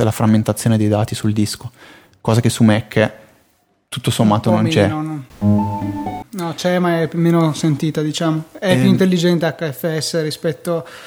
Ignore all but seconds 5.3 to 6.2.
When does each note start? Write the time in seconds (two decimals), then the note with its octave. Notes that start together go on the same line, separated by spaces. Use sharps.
5.41 G#2
5.58 A5
5.82 D4
6.06 F#5